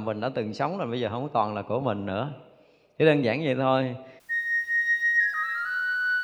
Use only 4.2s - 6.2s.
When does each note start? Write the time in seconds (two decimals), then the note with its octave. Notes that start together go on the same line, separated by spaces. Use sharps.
4.29 A#6
5.20 G#6
5.34 D#6
5.43 E6
5.55 F6
5.65 F#6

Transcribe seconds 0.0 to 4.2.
mình đã từng sống là bây giờ không còn là của mình nữa. Chỉ đơn giản vậy thôi.